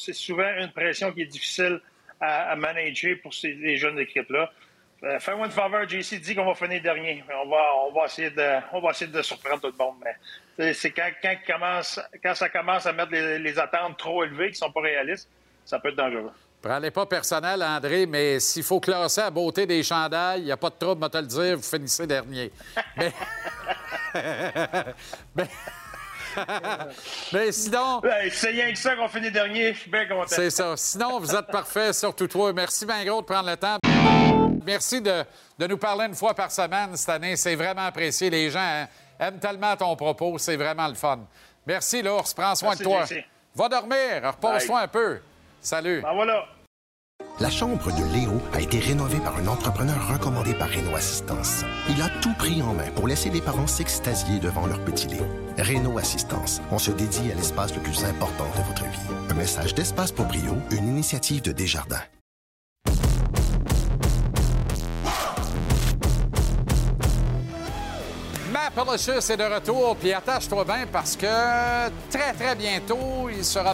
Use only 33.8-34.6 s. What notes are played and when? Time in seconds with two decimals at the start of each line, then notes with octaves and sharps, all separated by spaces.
33.84 E1 D#2
34.05 D2 A4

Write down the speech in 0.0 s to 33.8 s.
C'est souvent une pression qui est difficile à, à manager pour ces les jeunes équipes-là. Euh, Fais-moi une faveur, JC dit qu'on va finir dernier. On va, on va essayer de, on va essayer de surprendre tout le monde. Mais c'est- quand, quand, commence, quand ça commence à mettre les, les attentes trop élevées qui sont pas réalistes, ça peut être dangereux. Prenez pas personnel, André, mais s'il faut classer à beauté des chandails, il n'y a pas de trouble, moi te le dire, vous finissez dernier. Mais, mais, mais sinon. C'est rien que ça qu'on finit dernier. Je suis bien content. C'est ça. Sinon, vous êtes parfait, surtout toi. Merci bien gros de prendre le temps.